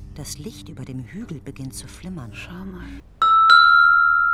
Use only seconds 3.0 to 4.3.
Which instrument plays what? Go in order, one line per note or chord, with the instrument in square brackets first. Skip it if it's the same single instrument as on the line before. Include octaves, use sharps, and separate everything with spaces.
[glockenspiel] E6
F6